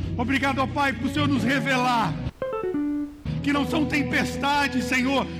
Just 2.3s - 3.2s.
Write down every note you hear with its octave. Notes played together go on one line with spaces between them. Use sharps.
C5
A4
F#4
D4